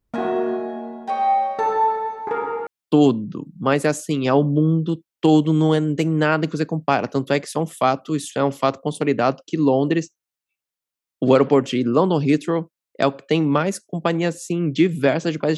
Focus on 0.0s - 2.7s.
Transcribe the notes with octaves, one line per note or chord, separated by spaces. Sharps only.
A#3 F#4 D#5 E5 G#5
C#5 D#5 G5
A4 A5
G#4 A#4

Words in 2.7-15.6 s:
todo, mas assim, é o mundo todo, não, é, não tem nada que você compara. Tanto é que isso é um fato, isso é um fato consolidado que Londres, o aeroporto de London Heathrow, é o que tem mais companhias assim diversas de países